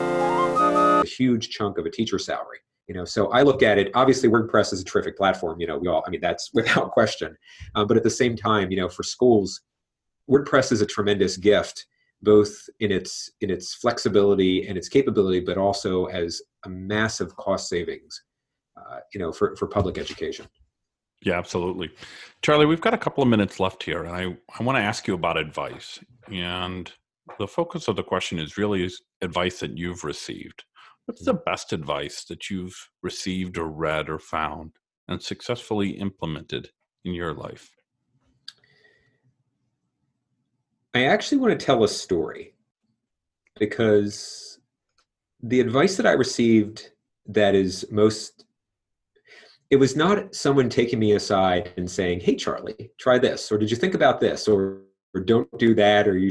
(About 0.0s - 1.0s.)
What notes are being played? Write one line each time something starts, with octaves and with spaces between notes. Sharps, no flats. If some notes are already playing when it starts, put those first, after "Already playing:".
Already playing: D3 F3 C4
G#5
A#5
C6
F3 G#3 D4 D#6
D#6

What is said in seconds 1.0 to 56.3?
a huge chunk of a teacher salary. You know, so I look at it. Obviously, WordPress is a terrific platform. You know, we all, I mean, that's without question. Uh, but at the same time, you know, for schools, WordPress is a tremendous gift, both in its in its flexibility and its capability, but also as a massive cost savings. Uh, you know, for for public education. Yeah, absolutely. Charlie, we've got a couple of minutes left here, and I, I want to ask you about advice. And the focus of the question is really advice that you've received. What's the best advice that you've received or read or found and successfully implemented in your life? I actually want to tell a story because the advice that I received that is most it was not someone taking me aside and saying, "Hey Charlie, try this," or "Did you think about this?" or or "Don't do that," or "You